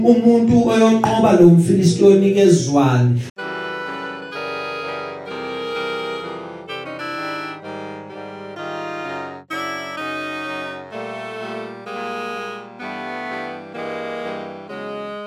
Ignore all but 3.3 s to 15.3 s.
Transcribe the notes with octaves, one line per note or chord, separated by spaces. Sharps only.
F#2 C#3 E3 G3 A4 B4
F#2 C#3 E3 G3
B4
F#2 C#3 E3 G3 G#4 A#4
F#2 C#3 E3 G3
F2 C3 E3 G3 G#4 A#4
F2 C3 E3 G3
F2 C3 E3 G3
F2 C3 E3 G3 G4 A4
C#4 D#4
D4 E4
G#2 D#3 G3
G#2 D#3 G3
G#2 D#3 G3
G#2 D#3 G3 D#4 F4
F#2 C#3 F#3
F#2 C#3 F#3 D4 E4
F#2 C#3 F#3 C#4 D#4
F#2 C#3 F#3
A#2 G3 A3
A#2 G3
A#2 G3 G#3 A#3
A#2 G3
G2 E3 G3 A3 B3
G2 E3 G3
G2 E3 G3 G#3 A#3
G2 E3 G3
E2 C#3 F#3 G#3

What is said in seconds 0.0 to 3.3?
umuntu oyonqoba lo mfilistiyoni kezwani